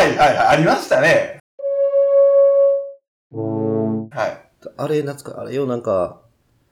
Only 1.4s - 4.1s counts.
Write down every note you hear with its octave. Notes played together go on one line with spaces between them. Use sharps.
C#5
A2 C#3 A3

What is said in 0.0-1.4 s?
はいはいはい、ありましたね。